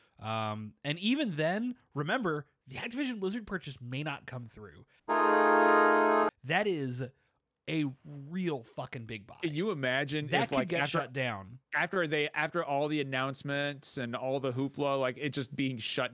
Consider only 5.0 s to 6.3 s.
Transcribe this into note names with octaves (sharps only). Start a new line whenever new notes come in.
A3 D#4 F4 G#4 A#4